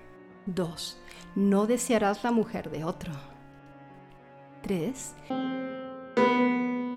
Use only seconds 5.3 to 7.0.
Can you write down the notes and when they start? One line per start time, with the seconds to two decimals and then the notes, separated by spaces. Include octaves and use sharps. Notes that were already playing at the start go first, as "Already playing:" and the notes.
Already playing: C4
6.17 B3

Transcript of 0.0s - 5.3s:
2. No desearás la mujer de otro. 3.